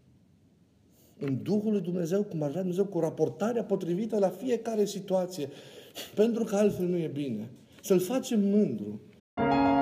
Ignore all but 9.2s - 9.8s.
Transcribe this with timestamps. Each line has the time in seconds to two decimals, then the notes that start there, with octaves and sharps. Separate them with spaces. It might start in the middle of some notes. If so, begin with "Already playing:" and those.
9.37 C#3 A#3 C#4 F5
9.51 G#5
9.66 F5